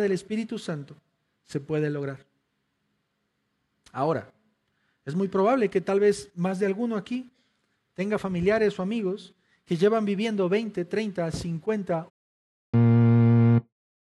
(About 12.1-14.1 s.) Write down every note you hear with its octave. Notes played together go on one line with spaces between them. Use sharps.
A#2